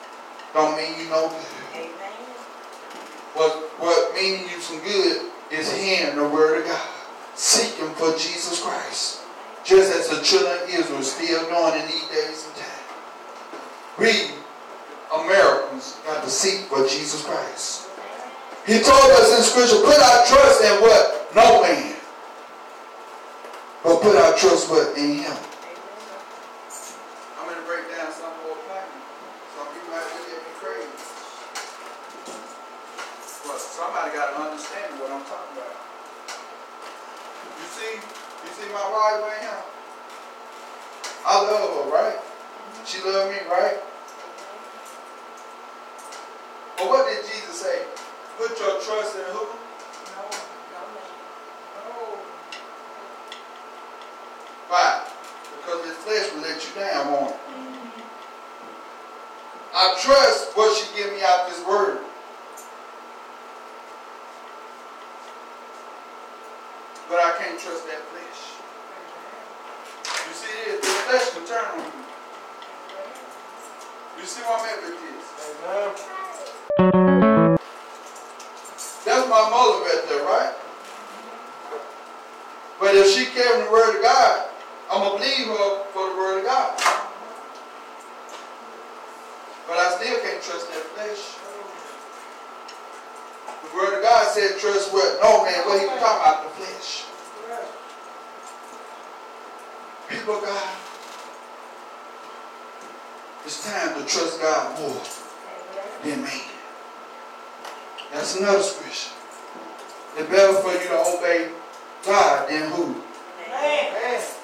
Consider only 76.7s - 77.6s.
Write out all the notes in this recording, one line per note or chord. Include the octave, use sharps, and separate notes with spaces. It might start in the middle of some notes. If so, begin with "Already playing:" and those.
Already playing: D5
F#3
F#3
C#4
B4
A3 C#5
E3